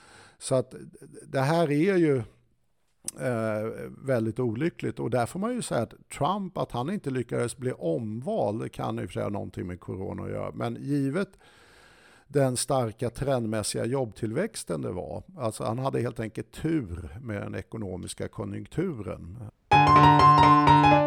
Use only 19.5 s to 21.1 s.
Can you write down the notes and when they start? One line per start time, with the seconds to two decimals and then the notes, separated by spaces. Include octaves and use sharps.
19.71 D3 G#5
19.87 C6
19.96 D3
20.03 A#5
20.19 D3 C6
20.38 A#5
20.43 D3 C6
20.67 D3 A#5
20.83 G#5
20.91 D4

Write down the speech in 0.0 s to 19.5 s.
Så att det här är ju eh, väldigt olyckligt och där får man ju säga att Trump, att han inte lyckades bli omvald kan i och för sig ha någonting med corona att göra. Men givet den starka trendmässiga jobbtillväxten det var. Alltså han hade helt enkelt tur med den ekonomiska konjunkturen.